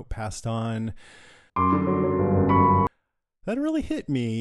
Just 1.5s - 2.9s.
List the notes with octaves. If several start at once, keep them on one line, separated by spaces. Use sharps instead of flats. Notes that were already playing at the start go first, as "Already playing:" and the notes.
F#2 C6 D6
D3
F#3
F#3
G1
F#2
F#2 B5 C#6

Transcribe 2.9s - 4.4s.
That really hit me.